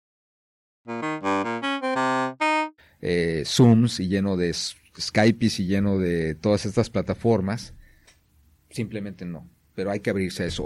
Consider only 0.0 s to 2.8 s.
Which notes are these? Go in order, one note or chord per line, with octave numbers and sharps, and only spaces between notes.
A#2
D#3
G2
A#2
C#4
C4
C3
D#4